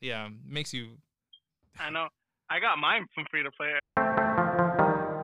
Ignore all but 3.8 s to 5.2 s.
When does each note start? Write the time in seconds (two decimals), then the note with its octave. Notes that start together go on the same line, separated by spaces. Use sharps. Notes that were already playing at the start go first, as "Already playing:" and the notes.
3.97 A3 C4
4.17 A3 C4
4.38 F3
4.59 F3
4.79 D#3 G3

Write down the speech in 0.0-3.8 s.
Yeah, makes you. I know. I got mine from free to play.